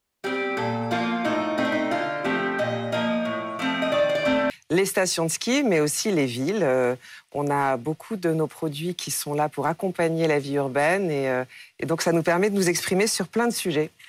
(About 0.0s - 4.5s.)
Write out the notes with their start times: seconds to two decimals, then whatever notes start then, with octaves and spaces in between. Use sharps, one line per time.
0.24 G3 C4 G4
0.57 A#2 A4
0.91 F3 A#3 F4
1.25 A2 D#4
1.58 A3 C4 D#4
1.65 D4
1.72 D#4
1.91 D3 F4
2.24 F3 A3 C4 G4
2.59 A#2 D#5
2.92 F3 A#3 D#5
3.25 A2
3.59 F3 A3 C4
3.82 D#5
3.92 D#3 D5
4.09 C5
4.15 D5
4.25 A3 C4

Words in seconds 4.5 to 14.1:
les stations de ski, mais aussi les villes. Euh, On a beaucoup de nos produits qui sont là pour accompagner la vie urbaine et, euh, donc ça nous permet de nous exprimer sur plein de sujets.